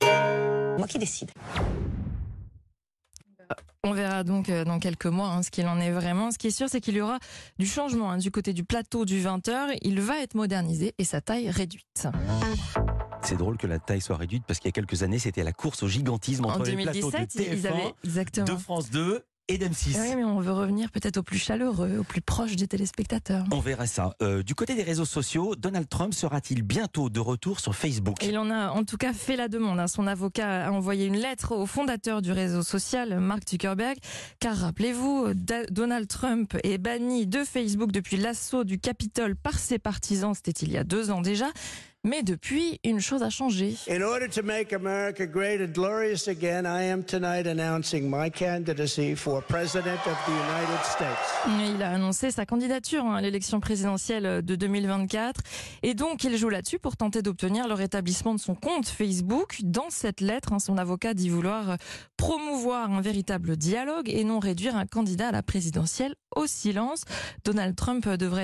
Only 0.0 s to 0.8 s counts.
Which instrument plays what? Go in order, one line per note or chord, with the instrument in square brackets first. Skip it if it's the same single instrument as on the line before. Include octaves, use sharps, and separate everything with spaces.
[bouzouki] C#3 G#3 A#4